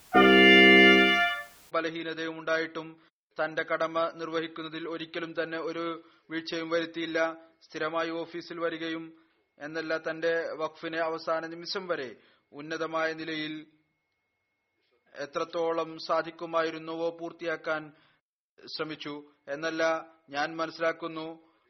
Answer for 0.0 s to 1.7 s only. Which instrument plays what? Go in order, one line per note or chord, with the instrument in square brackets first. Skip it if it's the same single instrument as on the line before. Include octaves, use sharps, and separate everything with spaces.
[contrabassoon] C2 [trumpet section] D5 F5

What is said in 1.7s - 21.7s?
ബലഹീനതയും ഉണ്ടായിട്ടും തന്റെ കടമ നിർവഹിക്കുന്നതിൽ ഒരിക്കലും തന്നെ ഒരു വീഴ്ചയും വരുത്തിയില്ല. സ്ഥിരമായി ഓഫീസിൽ വരികയും എന്നല്ല തന്റെ വഖഫിനെ അവസാന നിമിഷം വരെ ഉന്നതമായ നിലയിൽ എത്രത്തോളം സാധിക്കുമായിരുന്നുവോ പൂർത്തിയാക്കാൻ ശ്രമിച്ചു. എന്നല്ല ഞാൻ മനസ്സിലാക്കുന്നു